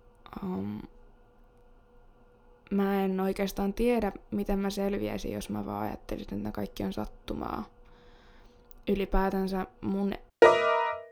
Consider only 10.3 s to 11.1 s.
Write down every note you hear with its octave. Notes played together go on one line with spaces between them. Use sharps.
A#4 B4 D#5 E5 D6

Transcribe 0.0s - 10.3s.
um, mä en oikeastaan tiedä, miten mä selviäisin, jos mä vaan ajattelisin, että kaikki on sattumaa. Ylipäätänsä mun